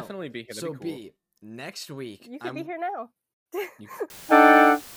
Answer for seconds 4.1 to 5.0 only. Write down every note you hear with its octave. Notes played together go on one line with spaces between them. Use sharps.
D4 D#4 A4 F#5 G5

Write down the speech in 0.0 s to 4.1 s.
definitely be here That'd so be, cool. B next week. You could I'm, be here now. You